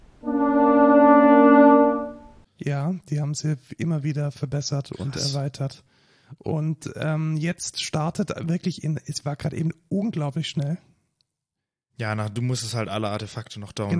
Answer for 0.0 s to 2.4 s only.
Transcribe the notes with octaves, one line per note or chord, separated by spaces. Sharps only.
A#3 C#4 D4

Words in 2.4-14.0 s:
Ja, die haben sie immer wieder verbessert Krass. und erweitert. Und ähm, jetzt startet wirklich in, es war gerade eben unglaublich schnell. Ja, na, du musst es halt alle Artefakte noch downloaden.